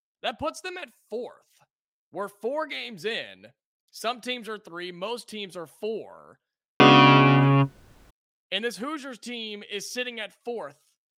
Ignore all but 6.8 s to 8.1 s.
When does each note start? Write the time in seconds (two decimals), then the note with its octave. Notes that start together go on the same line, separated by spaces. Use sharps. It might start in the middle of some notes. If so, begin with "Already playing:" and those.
Already playing: C#3 G#3 B3 D4 F#4 B4